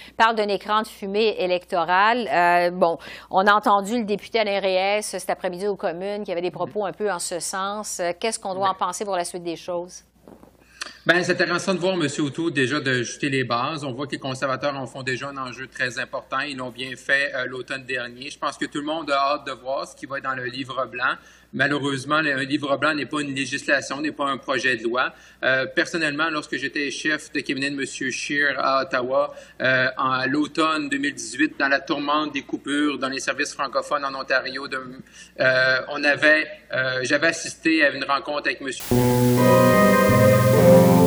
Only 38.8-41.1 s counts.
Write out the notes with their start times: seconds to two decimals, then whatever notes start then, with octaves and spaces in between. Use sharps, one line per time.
38.91 B2
39.37 F#2 B4 C5 D#5
39.73 G3
40.08 G#2 B2 F#3
40.53 F2 G3 C4 A4